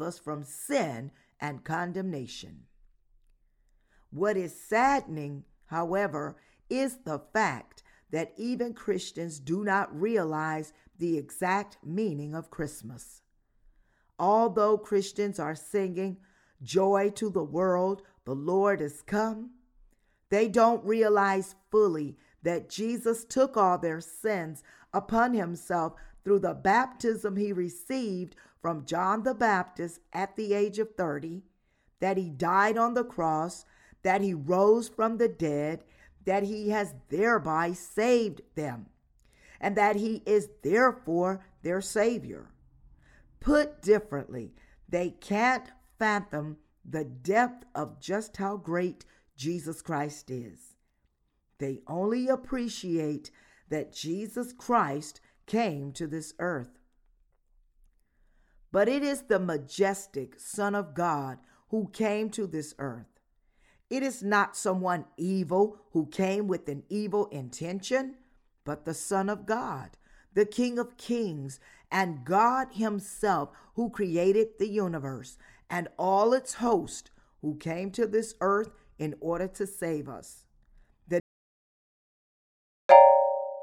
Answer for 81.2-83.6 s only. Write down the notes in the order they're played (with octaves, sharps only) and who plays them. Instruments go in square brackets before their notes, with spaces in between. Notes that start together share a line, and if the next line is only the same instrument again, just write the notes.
[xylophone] C#5 D5 F5 G5 A#5